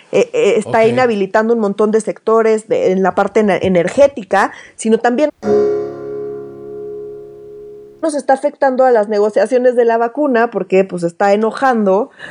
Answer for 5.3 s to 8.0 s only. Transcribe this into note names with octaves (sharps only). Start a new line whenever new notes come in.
C#2 G#2 C#3